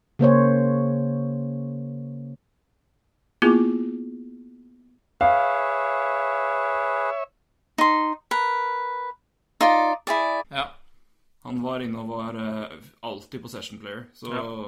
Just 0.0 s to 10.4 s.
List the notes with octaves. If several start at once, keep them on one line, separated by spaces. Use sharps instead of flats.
C#3 A#3 C5 C#5
A#3 B3 E4 F4 G#4 D6
G#4 B4 C#5 E5 F5
D#4 C6
A#4 B4
D#4 F4 D5
E4 G#4 D5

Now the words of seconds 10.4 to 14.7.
ja. Han var inne og var uh, alltid possession player. Så Ja.